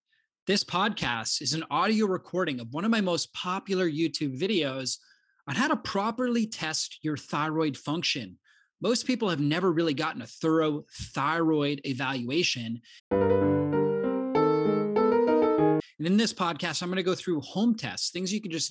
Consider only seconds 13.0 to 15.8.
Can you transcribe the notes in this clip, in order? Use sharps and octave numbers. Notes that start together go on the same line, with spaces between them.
G2 B4
A#4
B4
D3
G3 A#4
C4
D#3 A4
G#3
B3 A4
A#4
D#4 A#4
A4
D#3 G#4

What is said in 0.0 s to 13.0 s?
This podcast is an audio recording of one of my most popular YouTube videos on how to properly test your thyroid function. Most people have never really gotten a thorough thyroid evaluation.